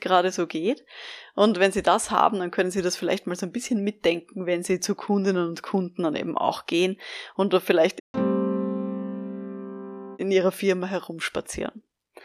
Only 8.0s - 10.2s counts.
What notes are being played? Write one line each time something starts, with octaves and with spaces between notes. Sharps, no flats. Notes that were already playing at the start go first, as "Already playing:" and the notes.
G3 A3 C4